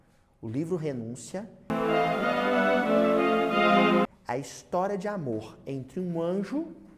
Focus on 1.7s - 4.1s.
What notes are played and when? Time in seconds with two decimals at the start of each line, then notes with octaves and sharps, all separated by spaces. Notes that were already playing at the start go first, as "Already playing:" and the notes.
Already playing: E3 A3 C4
1.88 D#5 F5
2.20 G3 B3 D4 D#5 F5
2.53 E5 F#5
2.86 F3 A3 C#4 D5 E5
3.18 D#5 F5
3.51 F3 G#3 C4 D#5 F5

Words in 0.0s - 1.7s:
O livro Renúncia,